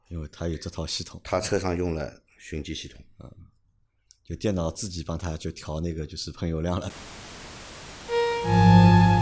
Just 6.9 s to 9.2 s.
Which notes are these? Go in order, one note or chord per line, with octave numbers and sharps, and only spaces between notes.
A#4
G#1 F#2 F3 G#5 A5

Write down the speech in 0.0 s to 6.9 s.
因为他有这套系统，他车上用了循迹系统，嗯。就电脑自己帮他就调那个就是喷油量了？